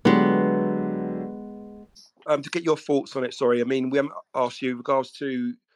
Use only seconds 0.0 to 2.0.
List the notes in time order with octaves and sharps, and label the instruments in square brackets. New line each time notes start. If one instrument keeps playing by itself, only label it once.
[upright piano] D3 F#3 G4 [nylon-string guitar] G#3 B3